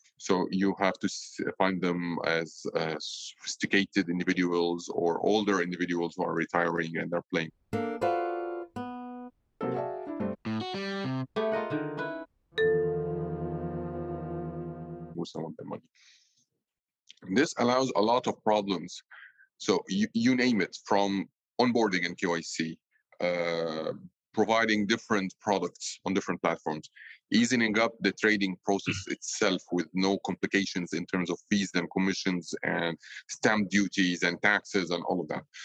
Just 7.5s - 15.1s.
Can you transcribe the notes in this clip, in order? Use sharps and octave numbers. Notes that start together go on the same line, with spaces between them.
A#3 D4 A4
F4 F#4 A4 B4 C5 D5
B3
C3 F#3 A#3 C4 A4
F#4 G#4 D5 E5 F5 A5
D4 E4
G2 G3 A3 C4
A2
F#4
G3
C3
A3 B3 G4 G#4
F4 A#4 D#5 F#5
D3 D#3
C#4 E4 B4
E2 D#3 F3 A4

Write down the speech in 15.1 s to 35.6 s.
with some of their money. And this allows a lot of problems. So you, you name it from onboarding and KYC, uh, providing different products on different platforms, easing up the trading process itself with no complications in terms of fees and commissions and stamp duties and taxes and all of that.